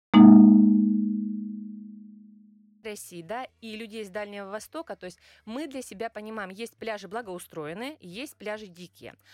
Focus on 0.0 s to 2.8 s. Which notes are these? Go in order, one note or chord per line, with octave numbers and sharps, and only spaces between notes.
G#3 A#3 D#4